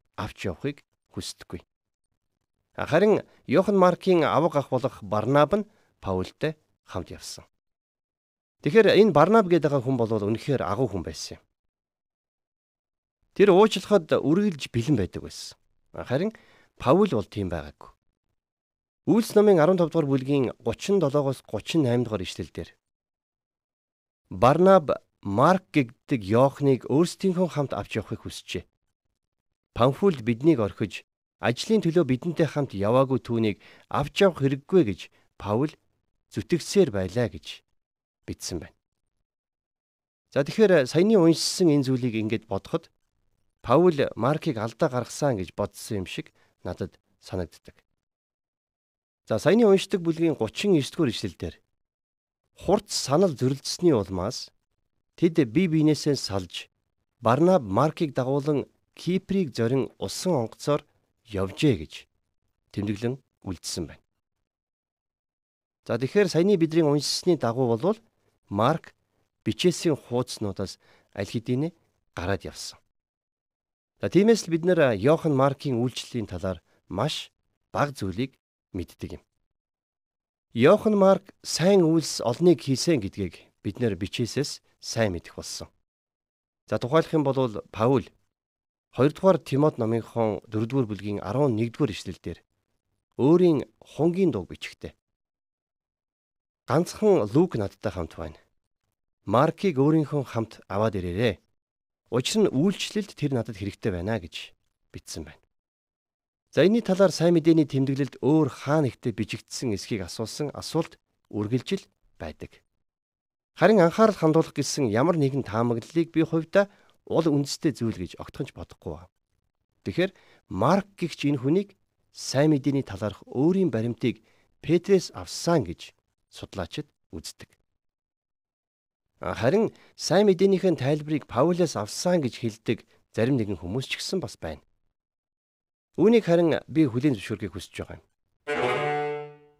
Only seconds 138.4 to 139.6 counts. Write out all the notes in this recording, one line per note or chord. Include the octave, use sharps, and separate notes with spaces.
D3
E2
B2
G#3
D3